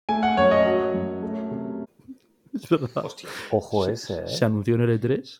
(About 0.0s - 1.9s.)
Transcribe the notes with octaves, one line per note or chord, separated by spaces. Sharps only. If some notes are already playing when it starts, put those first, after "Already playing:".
A3 G#5
F#5
F#2 C#5
D#5
F#3
F#2
A3
C3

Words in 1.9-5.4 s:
es verdad. Hostia. Ojo ese, ¿eh? Se anunció en L3.